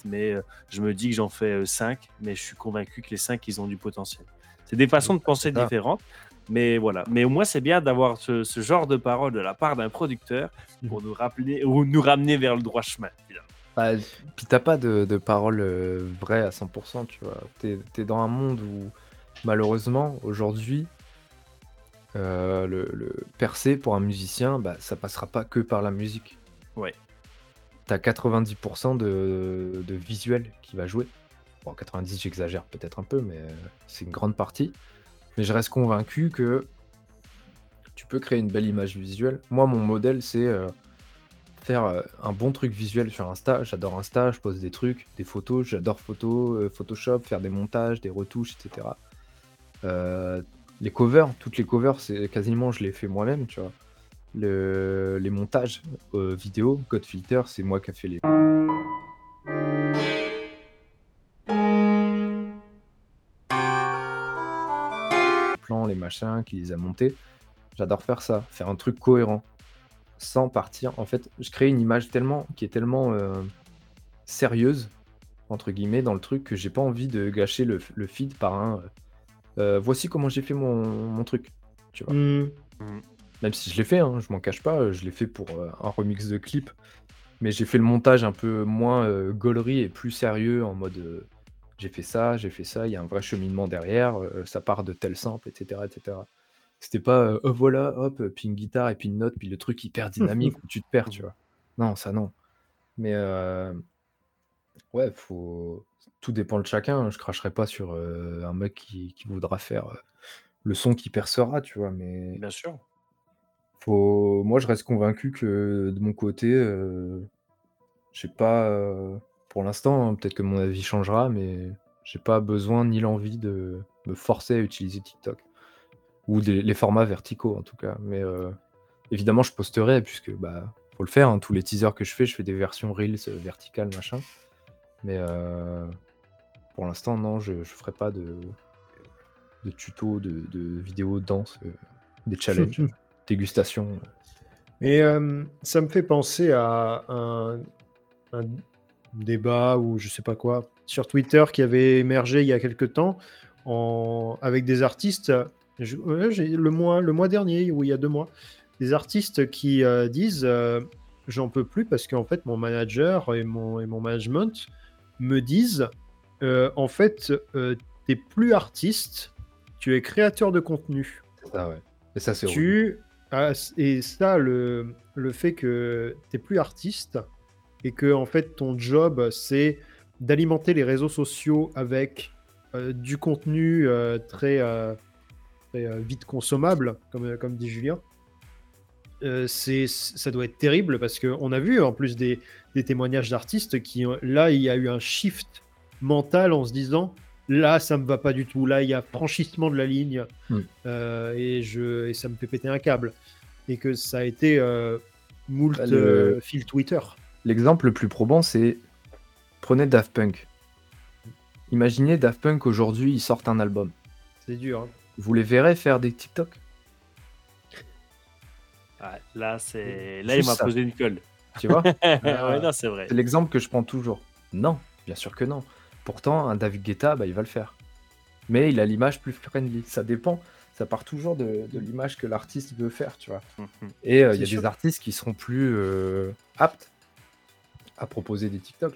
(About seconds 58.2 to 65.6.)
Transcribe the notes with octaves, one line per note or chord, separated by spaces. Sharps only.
D#3
B5
D3 C#4 D#4 F4 G4
G#3 A3
G#3 A#4 G#5
C3 F#4 G5
A#4
E4
D4
A3 D6
C#4 F4 G4 G#4 F#5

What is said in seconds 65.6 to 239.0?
plans, les machins, qui les a montés. J'adore faire ça, faire un truc cohérent, sans partir. En fait, je crée une image tellement qui est tellement euh, sérieuse entre guillemets dans le truc que j'ai pas envie de gâcher le, feed par un. Euh, voici comment j'ai fait mon, truc, tu vois. Mmh. Même si je l'ai fait, hein, je m'en cache pas, je l'ai fait pour un remix de clip mais j'ai fait le montage un peu moins euh, et plus sérieux en mode euh, j'ai fait ça, j'ai fait ça, il y a un vrai cheminement derrière, euh, ça part de tel sample, etc. etc. C'était pas euh, oh, voilà, hop, puis une guitare et puis une note, puis le truc hyper dynamique où tu te perds, tu vois. Non, ça non. Mais ouais, faut. Tout dépend de chacun. Je cracherai pas sur un mec qui, qui voudra faire le son qui percera, tu vois. Mais Bien sûr. Moi, je reste convaincu que de mon côté, euh, j'ai pas. Euh, pour l'instant, hein, peut-être que mon avis changera, mais j'ai pas besoin ni l'envie de me forcer à utiliser TikTok. Ou les formats verticaux, en tout cas. Mais euh, évidemment, je posterai, puisque bah, faut le faire. Hein. tous les teasers que je fais, je fais des versions Reels verticales, machin. Mais pour l'instant, non, je, je ferai pas de, de tuto, de, de vidéos danse, des challenges. dégustation. Et euh, ça me fait penser à un, débat ou je sais pas quoi sur Twitter qui avait émergé il y a quelque temps en, avec des artistes. le, mois, le mois dernier ou il y a deux mois, des artistes qui euh, disent euh, j'en peux plus parce qu'en fait mon manager et mon, et mon management me disent en fait t'es plus artiste, tu es créateur de contenu. Ah ouais. Et ça c'est tu ah, et ça, le, le fait que tu n'es plus artiste et que en fait ton job c'est d'alimenter les réseaux sociaux avec euh, du contenu euh, très, euh, vite consommable, comme, comme dit Julien, c'est ça doit être terrible parce qu'on a vu en plus des, des témoignages d'artistes qui, là, il y a eu un shift mental en se disant Là, ça me va pas du tout. Là, il y a franchissement de la ligne hmm. euh, et, je, et ça me fait péter un câble. Et que ça a été euh, moult bah, euh, fil Twitter. L'exemple le plus probant, c'est prenez Daft Punk. Imaginez Daft Punk aujourd'hui, ils sortent un album. C'est dur. Hein. Vous les verrez faire des TikTok? Là, c'est là, il m'a posé une colle. Tu vois? Ouais, c'est vrai. C'est l'exemple que je prends toujours. Non, bien sûr que non. Pourtant, un David Guetta, bah, il va le faire. Mais il a l'image plus friendly. Ça dépend. Ça part toujours de, l'image que l'artiste veut faire, tu vois. Mhm. Et euh, il y a des artistes qui seront plus euh, aptes à proposer des TikTok.